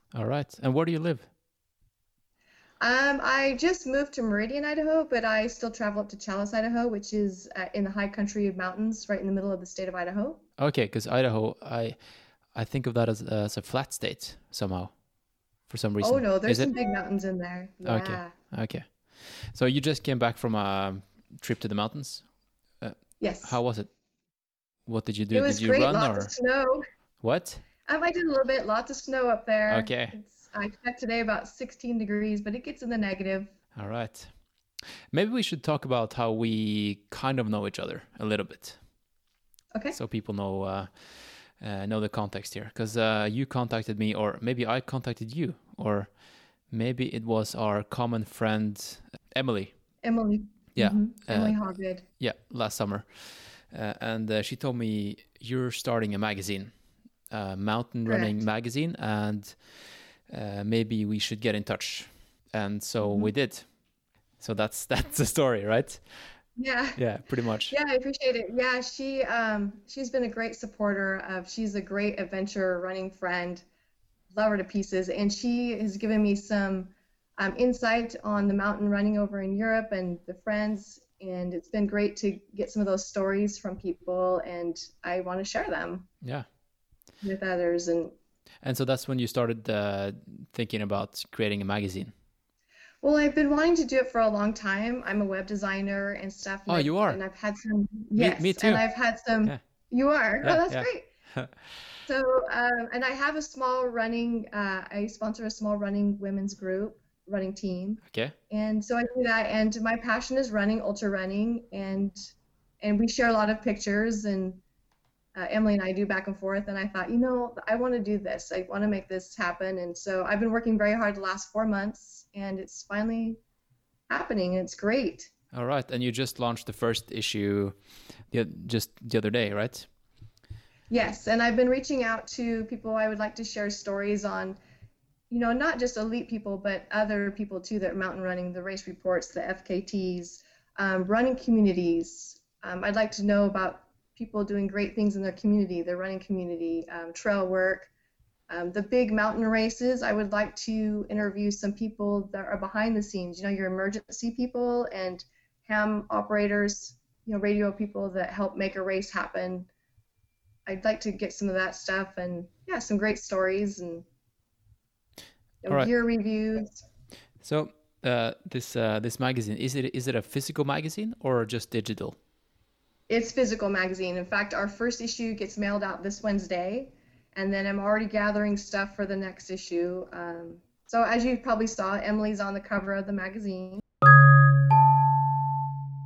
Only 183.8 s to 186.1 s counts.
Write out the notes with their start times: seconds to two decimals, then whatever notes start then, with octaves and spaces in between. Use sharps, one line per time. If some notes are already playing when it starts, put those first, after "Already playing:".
184.02 C#3 D#6 G#6
184.71 A5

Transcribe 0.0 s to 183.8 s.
All right. And where do you live? Um, I just moved to Meridian, Idaho, but I still travel up to Challis, Idaho, which is uh, in the high country of mountains, right in the middle of the state of Idaho. Okay, because Idaho, I I think of that as, as a flat state somehow, for some reason. Oh no, there's Is some it? big mountains in there. Yeah. Okay. Okay. So you just came back from a trip to the mountains. Yes. How was it? What did you do? it was did you great. run lots or of snow. what? Um, I did a little bit. Lots of snow up there. Okay. It's, I checked today about 16 degrees, but it gets in the negative. All right. Maybe we should talk about how we kind of know each other a little bit, Okay. so people know uh, uh, know the context here. Because uh, you contacted me, or maybe I contacted you, or maybe it was our common friend Emily. Emily. Yeah. Mhm. uh, Emily Hawgood. Yeah, last summer. Uh, and uh, she told me you're starting a magazine, a mountain running magazine, and uh, maybe we should get in touch. And so we did. So that's that's the story, right? Yeah. Yeah, pretty much. Yeah, I appreciate it. Yeah, she um she's been a great supporter of she's a great adventure running friend. Love her to pieces and she has given me some um, insight on the mountain running over in Europe and the friends and it's been great to get some of those stories from people and I want to share them Yeah. with others and And so that's when you started uh, thinking about creating a magazine. Well, I've been wanting to do it for a long time. I'm a web designer and stuff. and Oh, I've- you are? And I've had some. Yes, me too. And I've had some. Yeah. You are. Yeah, oh, that's yeah. great. so, um, and I have a small running. Uh, I sponsor a small running women's group, running team, Okay. and so I do that. And my passion is running, ultra running, and and we share a lot of pictures and. Uh, Emily and I do back and forth, and I thought, you know, I want to do this. I want to make this happen, and so I've been working very hard the last four months, and it's finally happening. and It's great. All right. And you just launched the first issue the, just the other day, right? Yes, and I've been reaching out to people I would like to share stories on, you know, not just elite people, but other people too that are mountain running, the race reports, the FKTs, um, running communities. Um, I'd like to know about people doing great things in their community, their running community, um, trail work, um, the big mountain races. I would like to interview some people that are behind the scenes, you know, your emergency people and ham operators, you know, radio people that help make a race happen. I'd like to get some of that stuff and yeah, some great stories and you know, right. gear reviews. So uh, this uh, this magazine is it is it a physical magazine or just digital? It's physical magazine. In fact, our first issue gets mailed out this Wednesday, and then I'm already gathering stuff for the next issue. Um, so as you probably saw, Emily's on the cover of the magazine.